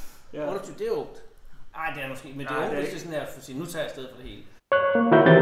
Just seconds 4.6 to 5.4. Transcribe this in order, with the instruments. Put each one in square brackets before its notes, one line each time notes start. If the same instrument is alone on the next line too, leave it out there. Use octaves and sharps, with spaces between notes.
[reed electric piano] C#5 F#6
A#3
D#3 E4 F#4 A#4 E5 G6
E3 C4 G4 G6 A6